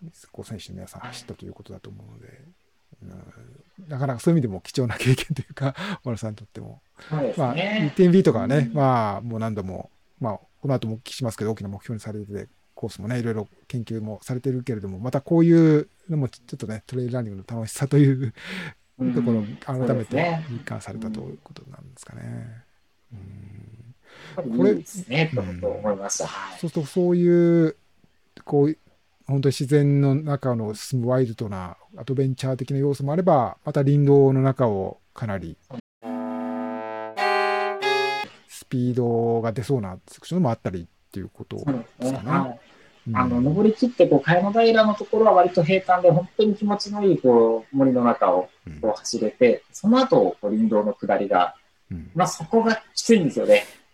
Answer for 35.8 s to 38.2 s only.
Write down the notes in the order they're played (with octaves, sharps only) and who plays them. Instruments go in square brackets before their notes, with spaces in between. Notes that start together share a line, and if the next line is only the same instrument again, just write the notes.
[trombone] A2 [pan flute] B3
[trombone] G#3 [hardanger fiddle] G4 [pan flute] F#5
[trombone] C#3 [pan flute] G4 [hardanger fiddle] G#4